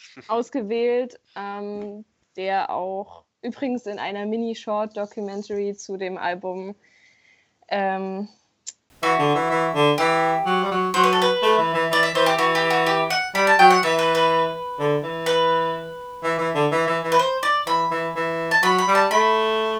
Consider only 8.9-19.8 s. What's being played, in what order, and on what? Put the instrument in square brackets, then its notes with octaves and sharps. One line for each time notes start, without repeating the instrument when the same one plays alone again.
[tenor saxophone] E3 [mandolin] F#4
[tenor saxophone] D3
E3
E3
D3
[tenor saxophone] E3 [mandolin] G4
[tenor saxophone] F#3
G3
F#3
[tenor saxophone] F#3 [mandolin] C5
[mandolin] B4
A4
B4
[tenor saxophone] A3
E3
E3
[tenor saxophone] E3 [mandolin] D5
[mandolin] E5
[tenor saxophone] E3 [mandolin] C5
[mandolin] G4
[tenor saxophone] E3 [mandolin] F#4
[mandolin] G4
F#4
G4
F#5
[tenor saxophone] G3 [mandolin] B5
[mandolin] A5
[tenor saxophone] F#3 [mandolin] G5
[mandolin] F#5
[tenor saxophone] E3 [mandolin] E5
[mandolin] B4
B4
[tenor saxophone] D3
E3
[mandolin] B4
[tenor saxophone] E3
E3
D3
E3
E3
E3
[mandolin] B4
C5
D5
[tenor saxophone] E3 [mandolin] B5
[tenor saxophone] E3
E3
[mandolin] A5
[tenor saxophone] F#3 [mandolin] B5
[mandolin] B5
[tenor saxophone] G3
[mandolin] A5
[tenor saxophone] A3 [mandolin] B5